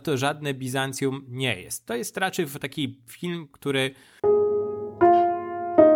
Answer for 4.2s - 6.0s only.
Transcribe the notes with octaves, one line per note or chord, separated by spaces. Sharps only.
G#4
F4
D#4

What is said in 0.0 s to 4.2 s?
to żadne Bizancjum nie jest. To jest raczej taki film, który